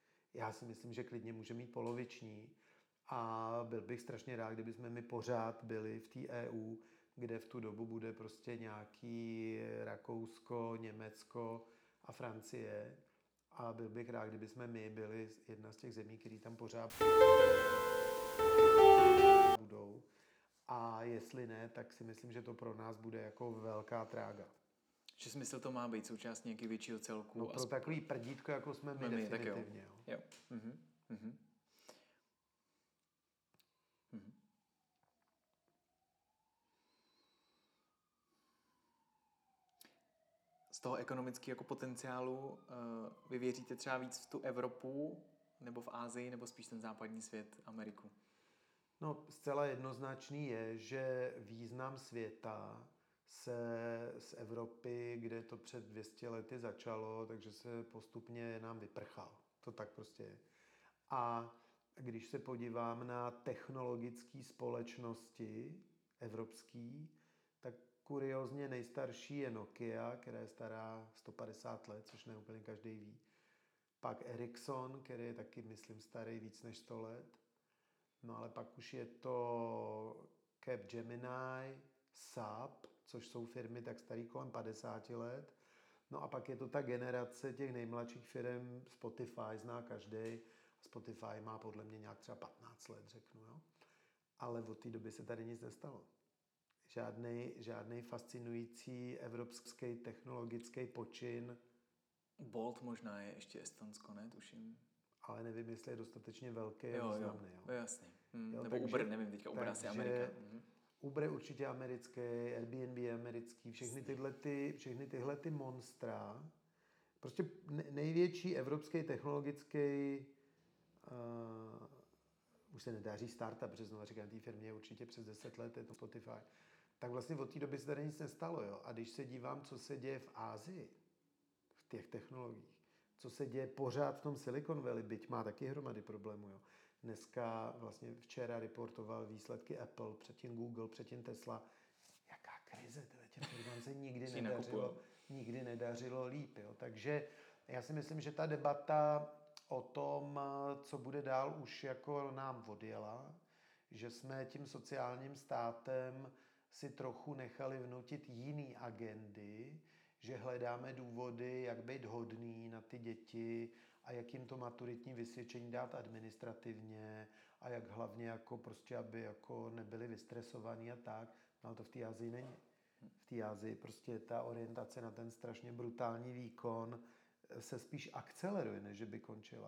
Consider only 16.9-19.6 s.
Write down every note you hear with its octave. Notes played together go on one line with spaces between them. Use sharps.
A4
C5
B4
A4
A4
G4
F#4
G4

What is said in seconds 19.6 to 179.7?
budou. A jestli ne, tak si myslím, že to pro nás bude jako velká trága. Že smysl to má být součástí nějakého většího celku? No pro a... takový prdítko, jako jsme my, my definitivně. Tak jo. jo. jo. Mm-hmm. Mm-hmm. Toho ekonomického jako potenciálu eh, vy věříte třeba víc v tu Evropu nebo v Ázii, nebo spíš ten západní svět, Ameriku? No, zcela jednoznačný je, že význam světa se z Evropy, kde to před 200 lety začalo, takže se postupně nám vyprchal. To tak prostě je. A když se podívám na technologické společnosti evropský, kuriozně nejstarší je Nokia, která je stará 150 let, což ne úplně každý ví. Pak Ericsson, který je taky, myslím, starý víc než 100 let. No ale pak už je to Capgemini, SAP, což jsou firmy tak starý kolem 50 let. No a pak je to ta generace těch nejmladších firm, Spotify zná každý. Spotify má podle mě nějak třeba 15 let, řeknu. Jo? Ale od té doby se tady nic nestalo. Žádný, žádný fascinující evropský technologický počin. Bolt možná je ještě Estonsko, ne? Tuším. Ale nevím, jestli je dostatečně velký a významný. Jo, jo. jasně. Hmm, jo, nebo takže, Uber, nevím, teďka Uber asi Amerika. Hmm. Uber je určitě americký, Airbnb je americký, všechny tyhle, ty, všechny tyhle ty monstra, prostě největší evropský technologický, uh, už se nedá říct startup, protože znovu říkám, té firmě je určitě přes 10 let, je to Spotify, tak vlastně od té doby se tady nic nestalo. Jo? A když se dívám, co se děje v Ázii, v těch technologiích, co se děje pořád v tom Silicon Valley, byť má taky hromady problémů, jo? Dneska vlastně včera reportoval výsledky Apple, předtím Google, předtím Tesla. Jaká krize, teda těm firmám se nikdy nedařilo, nikdy nedařilo líp. Jo. Takže já si myslím, že ta debata o tom, co bude dál, už jako nám odjela, že jsme tím sociálním státem si trochu nechali vnutit jiný agendy, že hledáme důvody, jak být hodný na ty děti a jak jim to maturitní vysvědčení dát administrativně a jak hlavně jako prostě, aby jako nebyli vystresovaní a tak. No ale to v té Azii není. V té Azii prostě ta orientace na ten strašně brutální výkon se spíš akceleruje, než by končila.